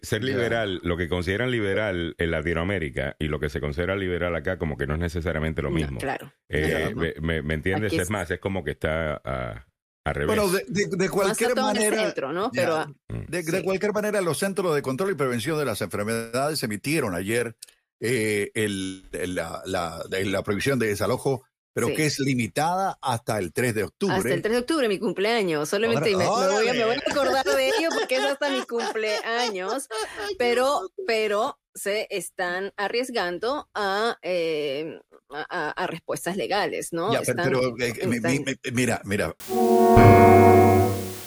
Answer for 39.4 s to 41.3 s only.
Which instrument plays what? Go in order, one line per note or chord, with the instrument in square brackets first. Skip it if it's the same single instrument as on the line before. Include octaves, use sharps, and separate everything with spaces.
[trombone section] A2 A#3 F#4
[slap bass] G2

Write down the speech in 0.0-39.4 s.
ser liberal, lo que consideran liberal en Latinoamérica y lo que se considera liberal acá, como que no es necesariamente lo No, mismo. claro. Eh, No, no. me, me- me entiendes? Es es- más, es como que está ah, al revés. Bueno, de, de- de cualquier manera. centro, ¿no? Pero ah, De, de cualquier manera, los Centros de Control y Prevención de las Enfermedades emitieron ayer eh, el- el- la, la- de la prohibición de desalojo, pero Sí. que es limitada hasta el 3 de octubre. hasta el 3 de octubre, mi cumpleaños. Solamente me, me voy a, me voy a acordar de ello porque es hasta mi cumpleaños. Pero, pero se están arriesgando a, eh, a, respuestas legales, ¿no? Ya, pero, Están- pero, eh, mi- están- mi- mi- mira, mira,